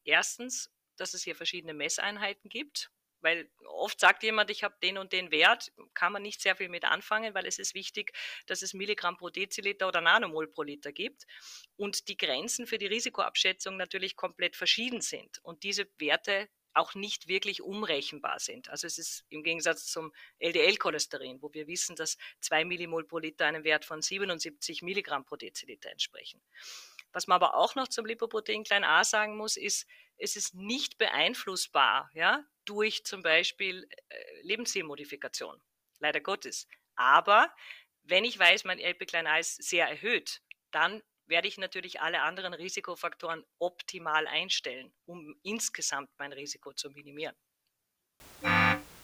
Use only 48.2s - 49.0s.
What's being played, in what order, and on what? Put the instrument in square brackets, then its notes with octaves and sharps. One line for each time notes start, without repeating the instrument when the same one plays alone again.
[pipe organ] G2 F3 B3 G5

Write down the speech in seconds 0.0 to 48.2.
Erstens, dass es hier verschiedene Messeinheiten gibt. Weil oft sagt jemand, ich habe den und den Wert, kann man nicht sehr viel mit anfangen, weil es ist wichtig, dass es Milligramm pro Deziliter oder Nanomol pro Liter gibt und die Grenzen für die Risikoabschätzung natürlich komplett verschieden sind und diese Werte auch nicht wirklich umrechenbar sind. Also es ist im Gegensatz zum LDL-Cholesterin, wo wir wissen, dass zwei Millimol pro Liter einem Wert von 77 Milligramm pro Deziliter entsprechen. Was man aber auch noch zum Lipoprotein klein a sagen muss, ist, es ist nicht beeinflussbar, ja, durch zum Beispiel äh, Lebensstilmodifikation. Leider Gottes. Aber wenn ich weiß, mein LP klein a ist sehr erhöht, dann werde ich natürlich alle anderen Risikofaktoren optimal einstellen, um insgesamt mein Risiko zu minimieren.